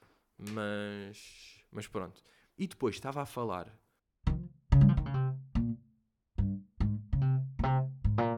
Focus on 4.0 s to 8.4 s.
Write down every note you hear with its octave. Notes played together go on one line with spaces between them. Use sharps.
D#3
F3
C#3
G3
F3
D#3
C#3
C3
A#2
G2
G#2
C#3
C3
A#2
C3
G#2
A#2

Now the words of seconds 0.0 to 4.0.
Mas, mas pronto. E depois estava a falar